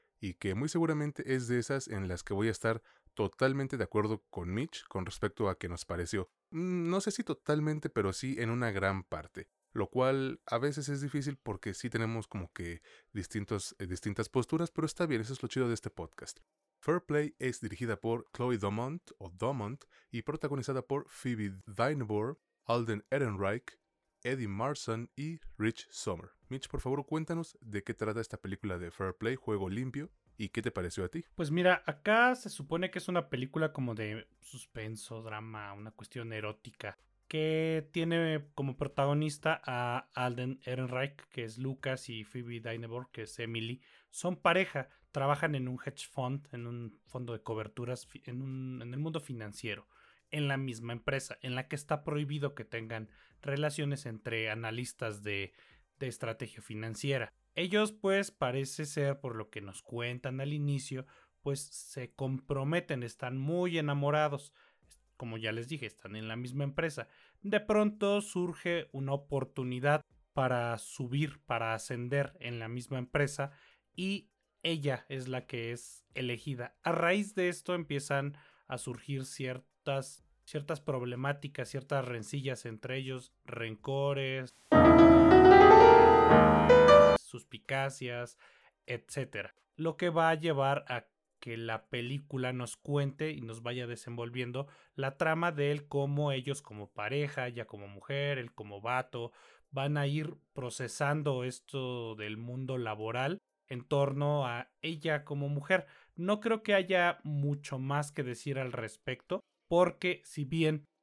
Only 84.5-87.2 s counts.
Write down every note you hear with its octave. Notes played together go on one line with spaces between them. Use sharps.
E1 D#2 C#3 D#4
E4
E4
F#4
F#4
G4
G#4
A4
A#4
D#2 D#3 G#3
B4
D5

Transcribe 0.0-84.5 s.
y que muy seguramente es de esas en las que voy a estar totalmente de acuerdo con Mitch con respecto a que nos pareció. Mm, no sé si totalmente, pero sí en una gran parte. lo cual a veces es difícil porque sí tenemos como que eh, distintas posturas, pero está bien, eso es lo chido de este podcast. Fair Play es dirigida por Chloe Domont o Domont y protagonizada por Phoebe Dynevor, Alden Ehrenreich, Eddie Marson y Rich Sommer. Mitch, por favor, cuéntanos de qué trata esta película de Fair Play, Juego Limpio, y qué te pareció a ti. Pues mira, acá se supone que es una película como de suspenso, drama, una cuestión erótica que tiene como protagonista a Alden Ehrenreich, que es Lucas, y Phoebe Dynevor, que es Emily. Son pareja, trabajan en un hedge fund, en un fondo de coberturas, en, el mundo financiero, en la misma empresa, en la que está prohibido que tengan relaciones entre analistas de, de estrategia financiera. Ellos, pues, parece ser, por lo que nos cuentan al inicio, pues se comprometen, están muy enamorados como ya les dije, están en la misma empresa. De pronto surge una oportunidad para subir, para ascender en la misma empresa y ella es la que es elegida. A raíz de esto empiezan a surgir ciertas, ciertas problemáticas, ciertas rencillas entre ellos, rencores,